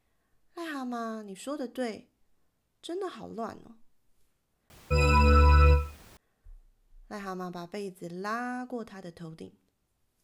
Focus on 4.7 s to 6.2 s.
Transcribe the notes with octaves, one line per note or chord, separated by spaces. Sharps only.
D2 B4 E6 D#7